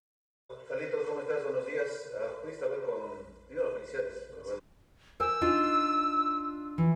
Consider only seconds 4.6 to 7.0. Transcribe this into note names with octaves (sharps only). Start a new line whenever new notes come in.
A#4 C5 G#5 E6
D4 D#4 F4
E3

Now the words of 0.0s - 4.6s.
Carlitos, ¿cómo estás? Buenos días. Uh, ¿Pudiste hablar con, digo los felicidades,